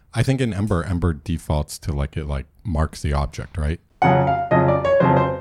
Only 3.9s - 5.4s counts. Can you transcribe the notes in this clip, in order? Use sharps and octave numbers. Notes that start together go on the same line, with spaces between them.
F2 C#3 F#3 F#5
F5
F2 C#3 F#3 D#5
D5
C#5
F2 C#3 F#3 C5
C5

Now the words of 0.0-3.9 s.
I think in Ember, Ember defaults to like it like marks the object, right?